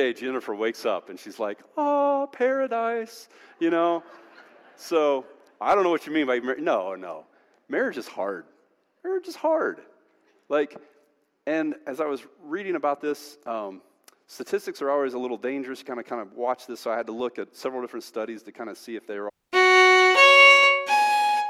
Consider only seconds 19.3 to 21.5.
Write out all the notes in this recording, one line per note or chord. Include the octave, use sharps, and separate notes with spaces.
F#4
C#5
G#5